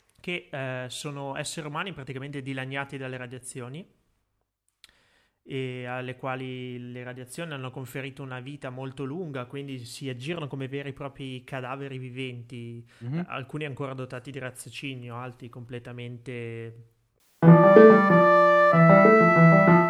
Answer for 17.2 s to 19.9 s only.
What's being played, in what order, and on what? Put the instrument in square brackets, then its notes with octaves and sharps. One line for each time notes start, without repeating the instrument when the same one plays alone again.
[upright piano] E3
[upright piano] F3 [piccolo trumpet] D5
[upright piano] G3
A3
G3
[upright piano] F3 [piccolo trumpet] D5
[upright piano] E3 [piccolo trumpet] E5
[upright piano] G3
A3
F3
E3
G3
F3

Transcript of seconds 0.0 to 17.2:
che eh, sono esseri umani praticamente dilaniati dalle radiazioni e alle quali le radiazioni hanno conferito una vita molto lunga, quindi si aggirano come veri e propri cadaveri viventi, Mhm. eh, alcuni ancora dotati di raziocinio, altri completamente